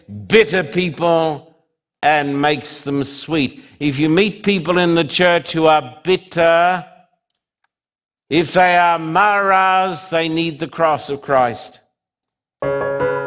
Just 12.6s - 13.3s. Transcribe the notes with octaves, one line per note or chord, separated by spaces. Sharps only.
C#3 C#5
C#5
C#3 B4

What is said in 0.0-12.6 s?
bitter people and makes them sweet. If you meet people in the church who are bitter, if they are Marahs, they need the cross of Christ.